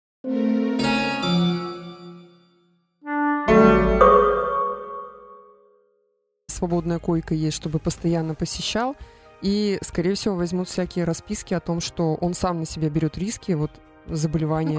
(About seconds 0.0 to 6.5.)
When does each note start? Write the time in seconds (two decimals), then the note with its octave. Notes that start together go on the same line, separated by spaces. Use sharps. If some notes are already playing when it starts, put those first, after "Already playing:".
0.24 A3 C4 A#4 C5
0.79 C#4 D#4
1.23 F3 F#5 D6 E6
3.04 D4
3.48 G#1 F#3 G3 A3
4.01 G#4 B4 C#5 C#6 D#6